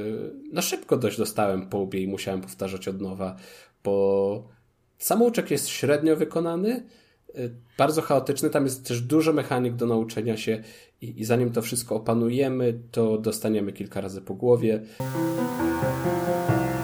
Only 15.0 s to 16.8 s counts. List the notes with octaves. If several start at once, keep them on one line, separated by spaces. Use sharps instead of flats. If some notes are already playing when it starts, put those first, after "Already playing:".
Already playing: C3
E3
B3
E2
C3
F3
F3
C2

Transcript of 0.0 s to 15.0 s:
no szybko dość dostałem po łbie i musiałem powtarzać od nowa, bo samouczek jest średnio wykonany, yy, bardzo chaotyczny, tam jest też dużo mechanik do nauczenia się i, i zanim to wszystko opanujemy, to dostaniemy kilka razy po głowie,